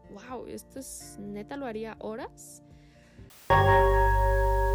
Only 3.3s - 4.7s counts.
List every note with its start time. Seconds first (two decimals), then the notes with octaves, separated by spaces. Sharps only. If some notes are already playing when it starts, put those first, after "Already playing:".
3.50 G1 G4 C#5 A#5 G#6